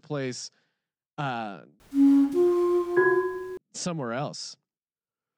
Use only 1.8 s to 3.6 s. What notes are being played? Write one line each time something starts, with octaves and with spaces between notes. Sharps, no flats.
C#4
F4
F#4 G#6